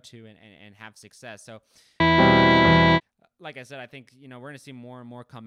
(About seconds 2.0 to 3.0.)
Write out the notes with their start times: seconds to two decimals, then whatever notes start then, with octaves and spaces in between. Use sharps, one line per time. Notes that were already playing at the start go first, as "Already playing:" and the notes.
Already playing: E2 E4
2.18 B2 G3 C4
2.65 E2